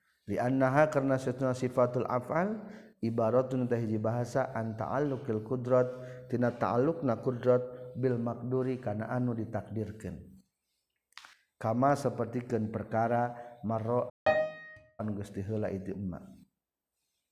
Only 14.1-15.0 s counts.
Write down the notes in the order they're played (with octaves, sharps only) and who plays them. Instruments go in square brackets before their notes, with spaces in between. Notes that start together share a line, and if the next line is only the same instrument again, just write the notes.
[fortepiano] D#5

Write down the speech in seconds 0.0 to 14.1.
Li annaha karena satuna sifatul afal ibaratun teh hiji bahasa an ta'alluqil qudrat tina ta'alluqna qudrat Bil makduri kana anu ditakdirkeun. Kama sapertikeun perkara marro